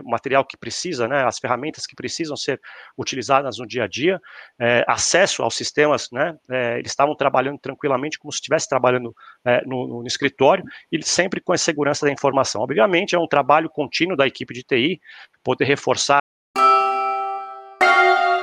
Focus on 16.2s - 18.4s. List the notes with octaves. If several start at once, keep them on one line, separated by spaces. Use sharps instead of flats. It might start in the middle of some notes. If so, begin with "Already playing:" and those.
G4 E5
F#4 D#5 F5 G5 F6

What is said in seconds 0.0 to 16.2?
material que precisa, né, as ferramentas que precisam ser utilizadas no dia a dia, é, acesso aos sistemas, né, é, eles estavam trabalhando tranquilamente como se estivesse trabalhando é, no, no, escritório e sempre com a segurança da informação. Obviamente é um trabalho contínuo da equipe de TI, poder reforçar